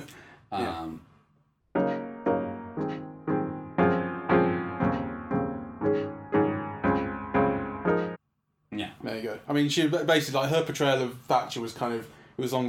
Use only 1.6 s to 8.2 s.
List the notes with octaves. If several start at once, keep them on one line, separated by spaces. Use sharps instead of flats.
C#3 F#3 A#3 D#4 A#4
C#3 F#3 A#3 D#4 A#4
D#3 G#3 C4
D#3 G#3 C4
F#2 F3 G#3 C4 F4
F#2 F3 G#3 C4 F4
D#2 C#3 G#3 C4
D#2 C#3 G#3 C4
G#2 D#3 G#3 C#4 G#4
G#2 D#3 G#3 C#4 G#4
C#2 C#3 G#3 C4
C#2 C#3 G#3 C4
F3 G#3 D#4 A#4